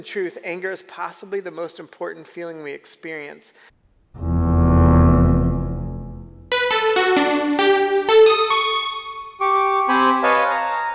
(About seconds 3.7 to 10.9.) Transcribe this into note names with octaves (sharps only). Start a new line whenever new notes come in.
F1 E2
B4
A4
F#4
D4
G4
A4
D#6
C#6
G4 C#6 D6
C4 G4 C5 G#5 B5
B4 C#5 D#5 F5 G#5 A5
A#5